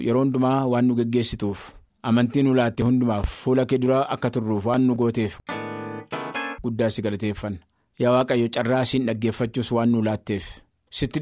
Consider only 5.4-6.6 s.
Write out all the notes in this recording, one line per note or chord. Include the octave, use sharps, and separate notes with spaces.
A2 D#3 G#3 B3 D4
C#2 D#3 E3 G#3 A3 B3
A#3 C#4 D4 A4 C5 G#5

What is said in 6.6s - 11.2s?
guddaa si galateeffanna yaa waaqayyo carraa siin dhaggeeffachuus waan nu laatteef sitti